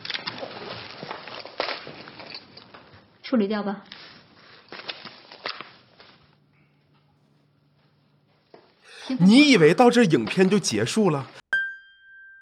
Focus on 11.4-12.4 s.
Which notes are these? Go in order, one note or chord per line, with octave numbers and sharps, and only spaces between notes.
G6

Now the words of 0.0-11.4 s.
处理掉吧。你以为到这影片就结束了？